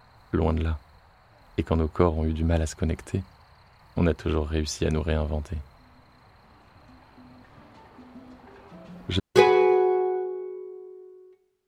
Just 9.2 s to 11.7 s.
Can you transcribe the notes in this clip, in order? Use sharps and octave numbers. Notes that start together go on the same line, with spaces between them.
F#4 G#4 B4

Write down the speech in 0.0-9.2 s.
loin de là. Et quand nos corps ont eu du mal à se connecter, on a toujours réussi à nous réinventer. Je